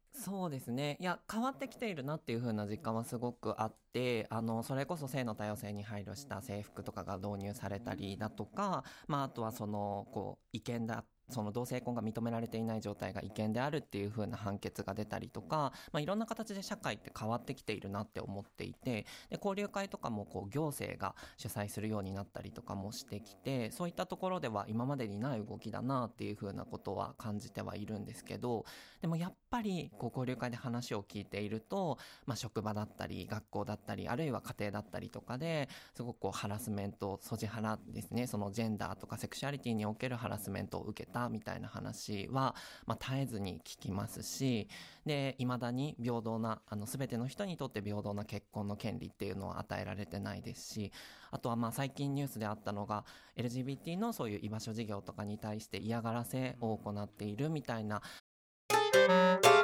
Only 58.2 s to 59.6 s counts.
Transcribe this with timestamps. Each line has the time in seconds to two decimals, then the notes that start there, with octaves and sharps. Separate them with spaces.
58.70 G#4 A4
58.93 G3 C5
59.08 F#3
59.43 G#3 A3 G4 F5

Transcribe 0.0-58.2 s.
そうですね。いや変わってきているなっていう風な実感はすごくあってあのそれこそ性の多様性に配慮した制服とかが導入されたりだとか、まあ、あとはそのこう意見だその同性婚が認められていない状態が違憲であるっていう風な判決が出たりとか、まあ、いろんな形で社会って変わってきているなって思っていてで交流会とかもこう行政が主催するようになったりとかもしてきてそういったところでは今までにない動きだなっていう風なことは感じてはいるんですけどでもやっぱりこう交流会で話を聞いていると、まあ、職場だったり学校だったりあるいは家庭だったりとかですごくこうハラスメントソジハラですねそのジェンダーとかセクシュアリティにおけるハラスメントを受けたみたいな話は、まあ、絶えずに聞きますしで未だに平等なあの全ての人にとって平等な結婚の権利っていうのは与えられてないですし あとはまあ最近ニュースであったのが LGBT のそういう居場所事業とかに対して嫌がらせを行っているみたいな